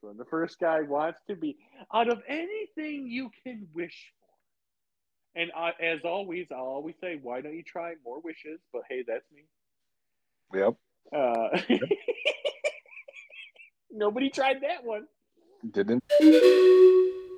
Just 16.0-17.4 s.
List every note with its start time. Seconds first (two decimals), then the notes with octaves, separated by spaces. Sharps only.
16.10 D5
16.21 D#4
16.32 B4
16.42 F#4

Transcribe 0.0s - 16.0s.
one. The first guy wants to be out of anything you can wish for. And I, as always, I'll always say, why don't you try more wishes? But hey, that's me. Yep. Uh, nobody tried that one. Didn't